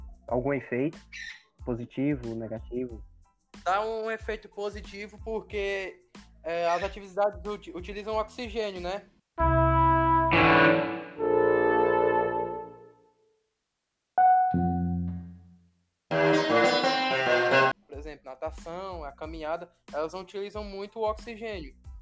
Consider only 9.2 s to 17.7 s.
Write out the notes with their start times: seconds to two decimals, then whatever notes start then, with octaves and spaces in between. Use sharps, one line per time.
9.39 C2 E4
10.33 G#2 D3 E3 C#4
11.19 A#1 A4
14.18 F#5
14.54 F2
16.11 D#2
16.33 D#4
16.50 A2
16.64 B3
16.83 C4
17.11 C3
17.26 A#2
17.51 C3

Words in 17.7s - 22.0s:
Por exemplo, natação, a caminhada, elas não utilizam muito o oxigênio.